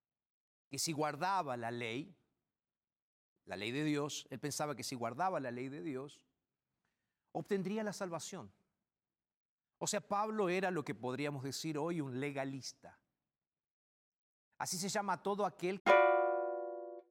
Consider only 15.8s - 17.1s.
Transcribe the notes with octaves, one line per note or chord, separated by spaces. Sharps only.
F4 F#4 B4 D5